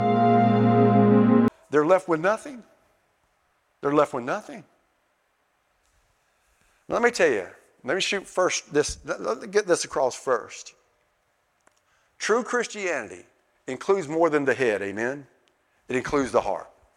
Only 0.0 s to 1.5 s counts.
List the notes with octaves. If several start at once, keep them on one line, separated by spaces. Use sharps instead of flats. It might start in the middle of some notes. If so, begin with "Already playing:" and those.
Already playing: A#2 G#3 C4 F5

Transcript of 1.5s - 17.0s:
they're left with nothing. They're left with nothing. Let me tell you, let me shoot first this, let me get this across first. True Christianity includes more than the head, amen? It includes the heart.